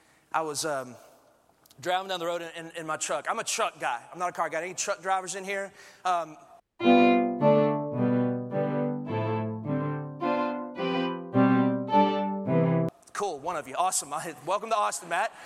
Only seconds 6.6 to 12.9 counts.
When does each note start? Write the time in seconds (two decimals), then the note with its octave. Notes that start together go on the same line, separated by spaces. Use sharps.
6.83 C3 G3 B3 F4
7.39 D3 A3 D4
7.95 B2 G3 B3
8.52 D3 G3 B3
9.08 A2 F3 A3 E4 A4
9.65 D3 G3 C4
10.21 B3 D4 F4 C5
10.77 F3 C4 G4 B4
11.34 B2 G3 C4 G4
11.90 G3 D4 A4
12.46 C3 E3 B3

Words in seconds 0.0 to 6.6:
I was um, driving down the road in, in, in, my truck. I'm a truck guy. I'm not a car guy. Any truck drivers in here? Um,